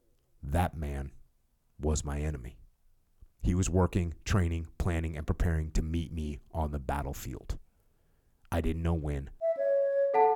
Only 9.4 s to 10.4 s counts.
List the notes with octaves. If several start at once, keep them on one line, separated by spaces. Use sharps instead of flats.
E5
C#5
A4 F#5 A5